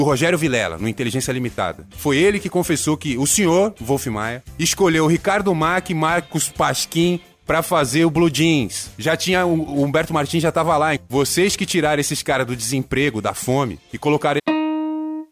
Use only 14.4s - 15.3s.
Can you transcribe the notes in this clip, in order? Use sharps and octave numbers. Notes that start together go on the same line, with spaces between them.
D#4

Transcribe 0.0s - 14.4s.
Rogério Vilela, no Inteligência Limitada. Foi ele que confessou que o senhor, Wolf Maia, escolheu Ricardo Mack, Marcos Pasquim, para fazer o Blue Jeans. Já tinha o Humberto Martins já tava lá. Vocês que tiraram esses caras do desemprego, da fome e colocaram